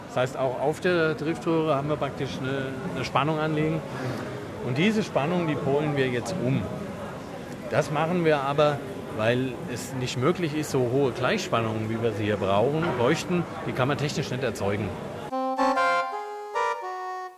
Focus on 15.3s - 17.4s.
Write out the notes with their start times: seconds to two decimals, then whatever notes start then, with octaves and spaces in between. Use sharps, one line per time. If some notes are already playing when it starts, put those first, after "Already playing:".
15.31 C4
15.58 C4 C#4 A5
15.76 C5 F5 G5
16.13 G#4
16.54 A#4 B4 D5 A#5
16.82 F#4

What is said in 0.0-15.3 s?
Das heißt, auch auf der Driftröhre haben wir praktisch eine, eine Spannung anliegen. Und diese Spannung, die polen wir jetzt um. Das machen wir aber, weil es nicht möglich ist, so hohe Gleichspannungen, wie wir sie hier brauchen, bräuchten, die kann man technisch nicht erzeugen.